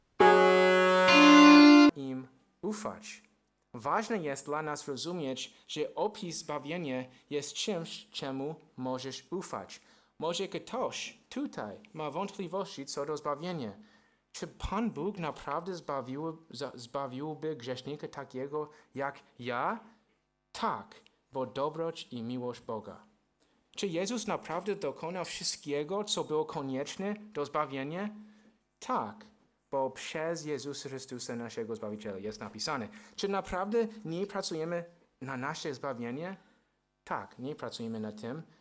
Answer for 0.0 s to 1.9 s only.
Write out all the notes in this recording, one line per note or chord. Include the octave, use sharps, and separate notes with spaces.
F#3 G#4
D4 F4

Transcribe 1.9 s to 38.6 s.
im ufać. Ważne jest dla nas rozumieć, że opis zbawienia jest czymś, czemu możesz ufać. Może ktoś tutaj ma wątpliwości co do zbawienia. Czy Pan Bóg naprawdę zbawił, zbawiłby grzesznika takiego jak ja? Tak, bo dobroć i miłość Boga. Czy Jezus naprawdę dokonał wszystkiego, co było konieczne do zbawienia? Tak, bo przez Jezusa Chrystusa, naszego Zbawiciela, jest napisane. Czy naprawdę nie pracujemy na nasze zbawienie? Tak, nie pracujemy nad tym,